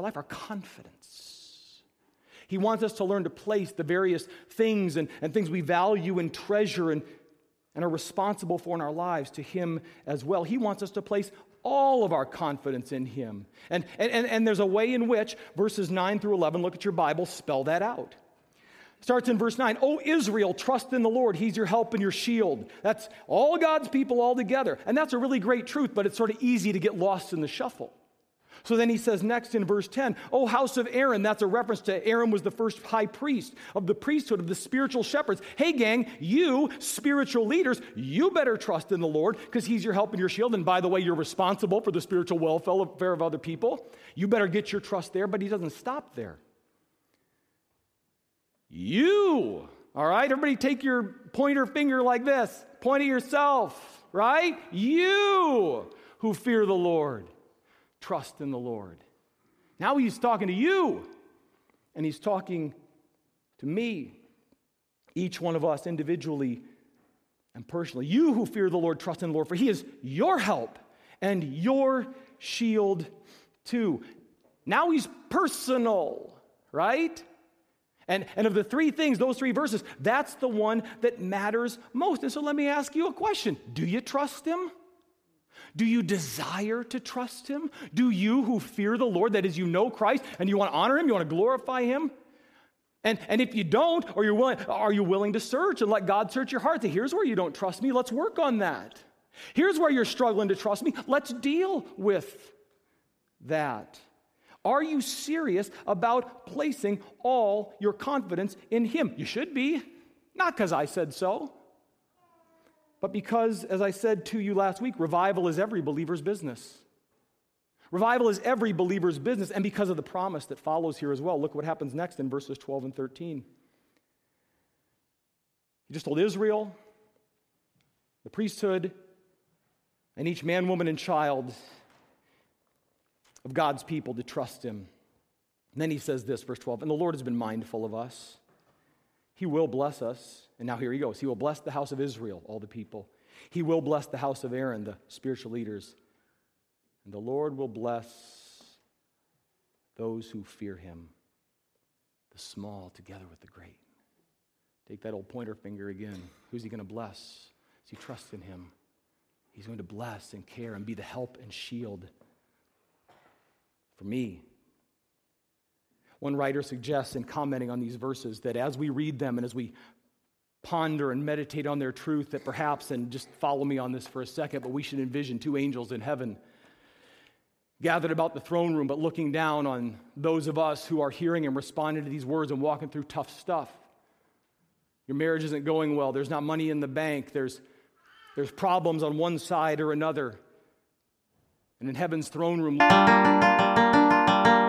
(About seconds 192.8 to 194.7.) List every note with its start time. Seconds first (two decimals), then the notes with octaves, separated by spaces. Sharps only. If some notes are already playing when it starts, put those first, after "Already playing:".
Already playing: D4 F4
192.90 G3
193.07 A#3
193.25 D4
193.42 F4
193.59 G3
193.76 A#3
193.93 D4
194.10 F4
194.27 G3
194.45 A#3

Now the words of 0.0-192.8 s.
life, our confidence. He wants us to learn to place the various things and, and things we value and treasure and, and are responsible for in our lives to Him as well. He wants us to place all of our confidence in Him. And, and, and there's a way in which verses 9 through 11, look at your Bible, spell that out. Starts in verse 9. Oh, Israel, trust in the Lord. He's your help and your shield. That's all God's people all together. And that's a really great truth, but it's sort of easy to get lost in the shuffle. So then he says next in verse 10, Oh, house of Aaron, that's a reference to Aaron was the first high priest of the priesthood of the spiritual shepherds. Hey, gang, you spiritual leaders, you better trust in the Lord because he's your help and your shield. And by the way, you're responsible for the spiritual welfare of other people. You better get your trust there, but he doesn't stop there. You, all right? Everybody take your pointer finger like this, point at yourself, right? You who fear the Lord trust in the Lord. Now he's talking to you, and he's talking to me, each one of us individually and personally. You who fear the Lord, trust in the Lord, for he is your help and your shield too. Now he's personal, right? And, and of the three things, those three verses, that's the one that matters most. And so let me ask you a question Do you trust him? Do you desire to trust him? Do you who fear the Lord, that is, you know Christ and you want to honor him, you want to glorify him? And, and if you don't, or you're willing, are you willing to search and let God search your heart? Say, here's where you don't trust me. Let's work on that. Here's where you're struggling to trust me. Let's deal with that. Are you serious about placing all your confidence in Him? You should be. Not because I said so, but because, as I said to you last week, revival is every believer's business. Revival is every believer's business, and because of the promise that follows here as well. Look what happens next in verses 12 and 13. He just told Israel, the priesthood, and each man, woman, and child of God's people to trust him. And then he says this, verse 12, and the Lord has been mindful of us. He will bless us. And now here he goes. He will bless the house of Israel, all the people. He will bless the house of Aaron, the spiritual leaders. And the Lord will bless those who fear him, the small together with the great. Take that old pointer finger again. Who's he going to bless? As you trust in him, he's going to bless and care and be the help and shield for me. One writer suggests in commenting on these verses that as we read them and as we ponder and meditate on their truth, that perhaps, and just follow me on this for a second, but we should envision two angels in heaven gathered about the throne room, but looking down on those of us who are hearing and responding to these words and walking through tough stuff. Your marriage isn't going well, there's not money in the bank, there's, there's problems on one side or another. And in heaven's throne room,